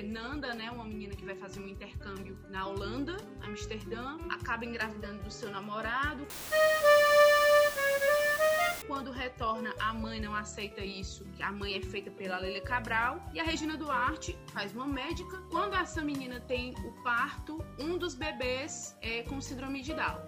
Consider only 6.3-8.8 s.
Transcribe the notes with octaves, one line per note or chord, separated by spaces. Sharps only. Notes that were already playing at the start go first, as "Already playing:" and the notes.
D#5
D5
C#5
C#5
D5
D#5
F5